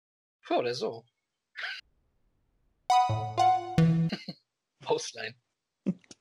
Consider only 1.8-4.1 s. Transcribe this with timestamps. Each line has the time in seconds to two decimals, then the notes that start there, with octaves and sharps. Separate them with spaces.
2.90 F#5 B5 D#6
3.09 A2
3.38 F4 F#5
3.78 E3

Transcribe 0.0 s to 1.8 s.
Ja, oder so.